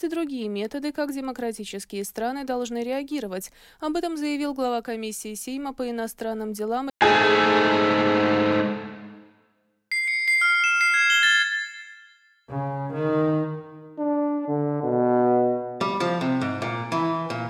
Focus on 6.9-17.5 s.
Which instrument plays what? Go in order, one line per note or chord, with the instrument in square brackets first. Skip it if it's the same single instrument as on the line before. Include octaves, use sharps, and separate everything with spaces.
[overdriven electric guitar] G#2 A3 [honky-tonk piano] G#4
[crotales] C7
C#7
C7
F6
E7
C7
G#6
G7
A6
[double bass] C#3
D#3
[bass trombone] D4
D3
B2
[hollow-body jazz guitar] G3
F3
C3
G#2
A#2
E3
A#2